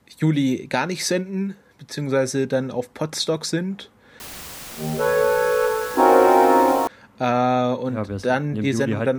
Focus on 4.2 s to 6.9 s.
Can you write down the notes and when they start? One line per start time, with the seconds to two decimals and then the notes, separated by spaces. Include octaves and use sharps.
4.73 D#2
4.99 A4 B4 C#5
5.96 C4 C#4 D#4 F4 F#4 A#4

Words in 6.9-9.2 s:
Äh, und ja, dann die Sendung halt dann.